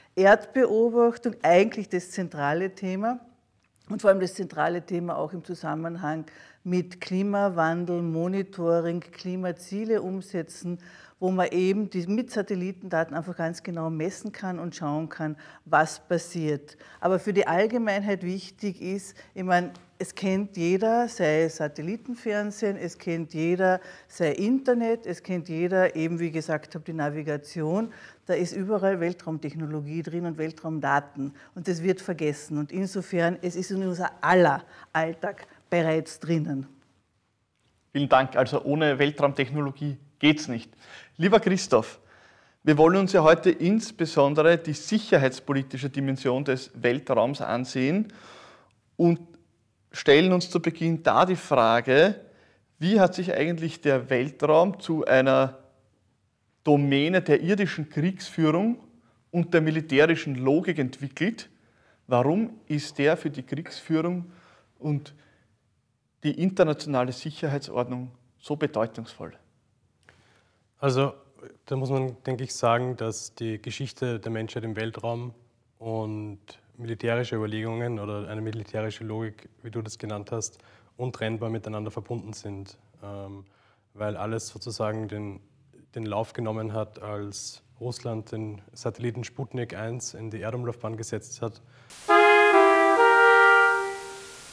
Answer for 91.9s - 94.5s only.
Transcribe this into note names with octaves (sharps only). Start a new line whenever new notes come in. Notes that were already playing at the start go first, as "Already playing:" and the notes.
F4 G#4
E4 G4
G4 A#4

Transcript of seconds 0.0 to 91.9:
Erdbeobachtung, eigentlich das zentrale Thema und vor allem das zentrale Thema auch im Zusammenhang mit Klimawandel, Monitoring, Klimaziele umsetzen, wo man eben die, mit Satellitendaten einfach ganz genau messen kann und schauen kann, was passiert. Aber für die Allgemeinheit wichtig ist, ich meine, es kennt jeder, sei Satellitenfernsehen, es kennt jeder, sei Internet, es kennt jeder, eben wie gesagt habe, die Navigation. Da ist überall Weltraumtechnologie drin und Weltraumdaten. Und das wird vergessen. Und insofern, es ist in unser aller Alltag bereits drinnen. Vielen Dank. Also ohne Weltraumtechnologie geht es nicht. Lieber Christoph, wir wollen uns ja heute insbesondere die sicherheitspolitische Dimension des Weltraums ansehen und stellen uns zu Beginn da die Frage, wie hat sich eigentlich der Weltraum zu einer Domäne der irdischen Kriegsführung und der militärischen Logik entwickelt? Warum ist der für die Kriegsführung und die internationale Sicherheitsordnung so bedeutungsvoll? Also da muss man, denke ich, sagen, dass die Geschichte der Menschheit im Weltraum und militärische Überlegungen oder eine militärische Logik, wie du das genannt hast, untrennbar miteinander verbunden sind, ähm, weil alles sozusagen den, den Lauf genommen hat, als Russland den Satelliten Sputnik 1 in die Erdumlaufbahn gesetzt hat,